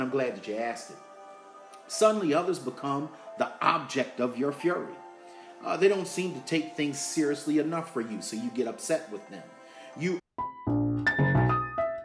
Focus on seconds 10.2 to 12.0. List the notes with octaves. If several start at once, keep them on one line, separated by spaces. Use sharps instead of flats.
B5
A#1
A6
F#1
B1
D#6
E5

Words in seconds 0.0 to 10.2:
I'm glad that you asked it. Suddenly, others become the object of your fury. Uh, they don't seem to take things seriously enough for you, so you get upset with them. You